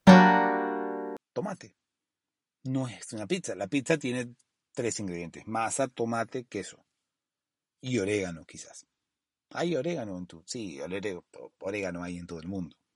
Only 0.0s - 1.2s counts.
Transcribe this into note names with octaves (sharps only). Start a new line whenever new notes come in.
F#3 G3 A#3 D4 F#4